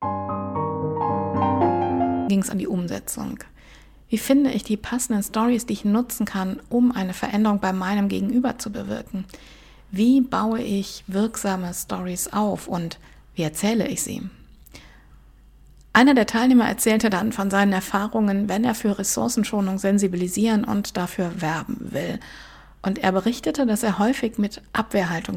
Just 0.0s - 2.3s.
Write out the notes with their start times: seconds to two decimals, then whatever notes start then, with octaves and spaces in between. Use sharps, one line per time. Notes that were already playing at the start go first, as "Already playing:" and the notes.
0.02 G2 G#5 C6
0.28 G2 C6 D#6
0.55 D#3 A#5 C#6
0.82 D#3
0.96 A#5
1.01 G#5 C6
1.08 G2
1.34 G2 C6
1.41 G5 A#5
1.61 F3 F5 G#5
1.81 G5
1.88 F2
2.00 F5